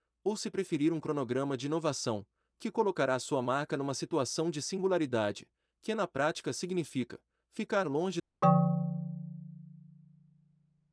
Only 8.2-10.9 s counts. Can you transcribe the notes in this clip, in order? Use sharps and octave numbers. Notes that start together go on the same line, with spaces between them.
D3 F3 G5 C#6